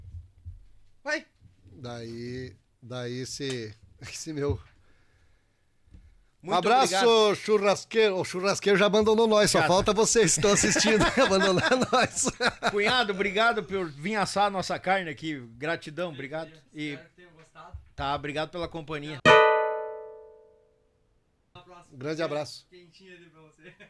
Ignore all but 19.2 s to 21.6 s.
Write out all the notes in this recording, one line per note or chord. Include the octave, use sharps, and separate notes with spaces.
A4 B4 D5 D#5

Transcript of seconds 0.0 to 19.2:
Vai. Daí. Daí esse. Esse meu. Muito Abraço, obrigado. churrasqueiro. O churrasqueiro já abandonou nós, só Já. falta vocês que estão assistindo abandonar nós. Cunhado, obrigado por vir assar a nossa carne aqui. Gratidão, obrigado. E Espero que tenham gostado. tá, obrigado pela companhia.